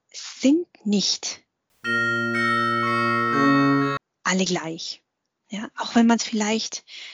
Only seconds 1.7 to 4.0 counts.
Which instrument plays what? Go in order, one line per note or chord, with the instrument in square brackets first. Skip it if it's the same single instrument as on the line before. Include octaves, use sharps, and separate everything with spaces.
[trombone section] A#2 [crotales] F6 A#6 E7 G7
[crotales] E6 G6 A#6 C#7
C#6 F6 C7
[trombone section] C#3 [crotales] C#6 G6 A#6
[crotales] G#6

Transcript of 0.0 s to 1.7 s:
sind nicht